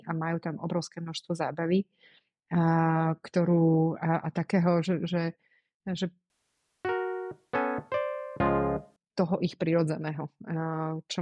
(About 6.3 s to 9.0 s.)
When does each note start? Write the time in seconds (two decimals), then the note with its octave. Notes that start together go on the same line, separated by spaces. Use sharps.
6.85 F#4 A#4
7.53 B3 C#4 A4 G#5
7.92 C5 D5
8.40 C#2 F3 G#3 F4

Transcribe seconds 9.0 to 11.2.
toho ich prirodzeného, čo